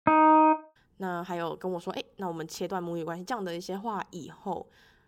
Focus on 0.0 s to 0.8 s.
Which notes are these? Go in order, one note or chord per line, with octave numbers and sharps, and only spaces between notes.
D#4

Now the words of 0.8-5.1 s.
那还有跟我说，哎，那我们切断母女关系这样的一些话以后，